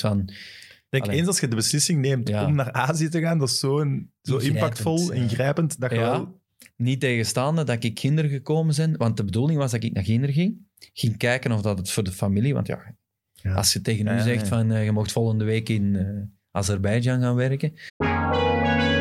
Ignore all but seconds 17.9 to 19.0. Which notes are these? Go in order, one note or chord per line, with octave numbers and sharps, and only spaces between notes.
F2 D#3 A#3 C#4 G#4
B4
C#5
B4